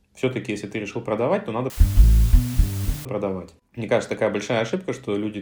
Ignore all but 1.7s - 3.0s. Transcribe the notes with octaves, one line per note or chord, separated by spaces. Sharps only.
G2
A1
B2
G2
D3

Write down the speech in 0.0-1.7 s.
Все-таки, если ты решил продавать, то надо